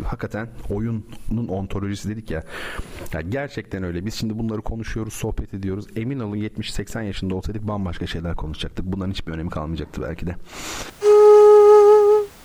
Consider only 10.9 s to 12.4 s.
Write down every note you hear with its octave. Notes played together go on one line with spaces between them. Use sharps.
G#4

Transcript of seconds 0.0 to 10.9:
Hakikaten oyunun ontolojisi dedik ya. Ya. Gerçekten öyle. Biz şimdi bunları konuşuyoruz, sohbet ediyoruz. Emin olun 70-80 yaşında olsaydık bambaşka şeyler konuşacaktık. Bunların hiçbir önemi kalmayacaktı belki de.